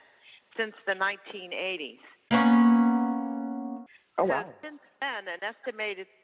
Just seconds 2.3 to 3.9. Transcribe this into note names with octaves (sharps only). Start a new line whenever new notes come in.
A#3 B3 C#4